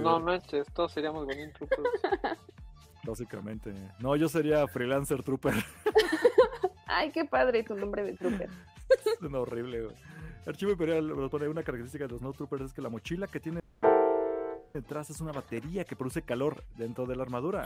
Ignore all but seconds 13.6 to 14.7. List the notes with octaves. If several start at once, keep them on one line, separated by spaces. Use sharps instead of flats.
E4 G4 A4 A#4 C5 F#5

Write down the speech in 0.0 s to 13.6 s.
No manches, todos seríamos Godin Troopers. Básicamente. No, yo sería Freelancer Trooper. Ay, qué padre tu nombre de Trooper. Es horrible, güey. Archivo Imperial pone una característica de los No Troopers es que la mochila que tiene